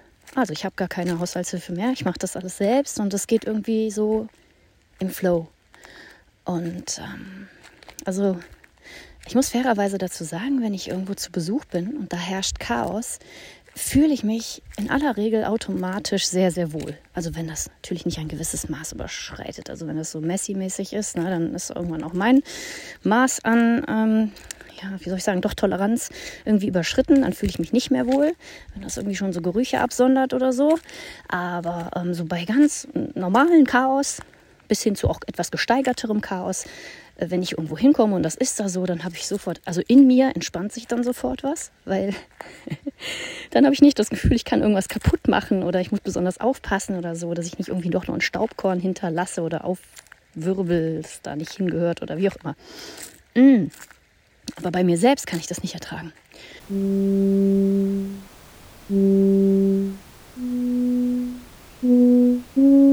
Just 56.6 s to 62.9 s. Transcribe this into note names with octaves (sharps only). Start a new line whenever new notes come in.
G3
G3
B3
B3
C#4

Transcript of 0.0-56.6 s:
Also ich habe gar keine Haushaltshilfe mehr. Ich mache das alles selbst und es geht irgendwie so im Flow. Und ähm, also ich muss fairerweise dazu sagen, wenn ich irgendwo zu Besuch bin und da herrscht Chaos, fühle ich mich in aller Regel automatisch sehr, sehr wohl. Also wenn das natürlich nicht ein gewisses Maß überschreitet. Also wenn das so Messi-mäßig ist, ne, dann ist irgendwann auch mein Maß an ähm, ja, wie soll ich sagen, doch Toleranz irgendwie überschritten. Dann fühle ich mich nicht mehr wohl, wenn das irgendwie schon so Gerüche absondert oder so. Aber ähm, so bei ganz normalen Chaos, bis hin zu auch etwas gesteigerterem Chaos, äh, wenn ich irgendwo hinkomme und das ist da so, dann habe ich sofort, also in mir entspannt sich dann sofort was, weil dann habe ich nicht das Gefühl, ich kann irgendwas kaputt machen oder ich muss besonders aufpassen oder so, dass ich nicht irgendwie doch noch ein Staubkorn hinterlasse oder aufwirbel, das da nicht hingehört oder wie auch immer. Mm. Aber bei mir selbst kann ich das nicht ertragen.